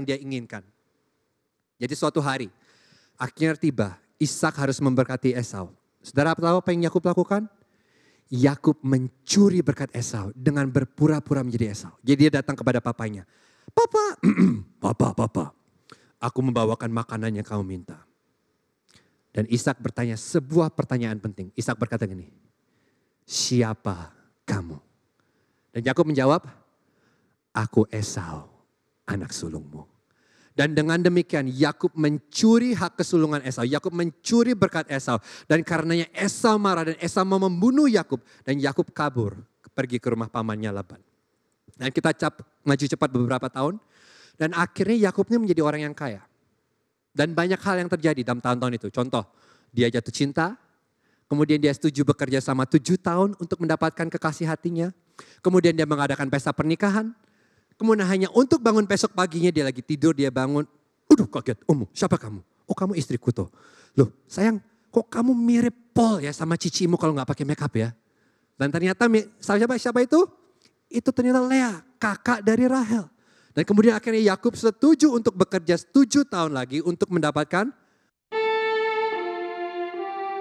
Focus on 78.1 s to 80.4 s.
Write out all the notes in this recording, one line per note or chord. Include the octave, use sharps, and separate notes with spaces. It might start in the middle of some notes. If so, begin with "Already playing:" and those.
A4
F4
G4